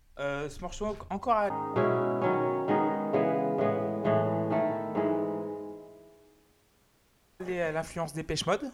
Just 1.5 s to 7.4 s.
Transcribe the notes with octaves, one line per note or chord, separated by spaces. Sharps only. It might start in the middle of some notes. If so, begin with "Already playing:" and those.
Already playing: G#2 D#3 G#3 C#4 D#4
B2 G#3 C#4 E4
D#3 F#3 C#4
D#3 G#3 B3 D#4
C#3 E3 G#3 B3
A2 E3 G#3 B3
A2 E3 G#3
D#3 A3 E4
G#2 E3 G#3